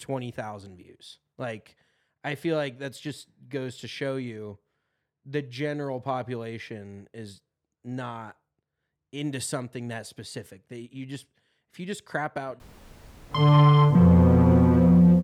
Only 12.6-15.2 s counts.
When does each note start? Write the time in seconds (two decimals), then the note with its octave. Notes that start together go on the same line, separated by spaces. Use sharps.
13.34 D3 C6
13.95 F2 B2 F3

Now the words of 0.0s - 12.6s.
twenty thousand views. Like I feel like that's just goes to show you the general population is not into something that specific. They you just if you just crap out